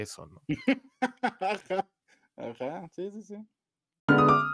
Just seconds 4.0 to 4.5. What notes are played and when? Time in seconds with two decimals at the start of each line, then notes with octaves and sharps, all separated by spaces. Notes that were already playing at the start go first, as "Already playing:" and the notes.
4.08 D3 G#3 B3 F6
4.18 D#6
4.29 D6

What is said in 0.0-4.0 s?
eso, ¿no? ajá, ajá, sí, sí, sí.